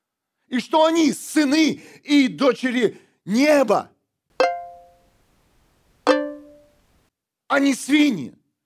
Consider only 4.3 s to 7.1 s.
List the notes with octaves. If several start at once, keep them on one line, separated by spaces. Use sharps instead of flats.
C5 F5
D4 C5 D5